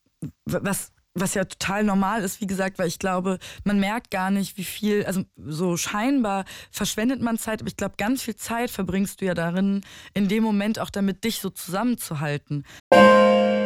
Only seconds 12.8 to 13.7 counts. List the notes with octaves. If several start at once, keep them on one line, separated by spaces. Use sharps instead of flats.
G#2 F3 A#3 C5